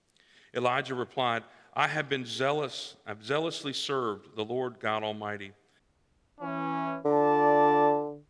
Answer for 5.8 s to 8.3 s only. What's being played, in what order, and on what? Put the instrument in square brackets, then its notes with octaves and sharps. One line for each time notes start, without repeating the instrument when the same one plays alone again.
[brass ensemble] E3 C#4
[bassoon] D3 [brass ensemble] F4 D5 A5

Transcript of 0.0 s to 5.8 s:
Elijah replied, I have been zealous, I've zealously served the Lord God Almighty.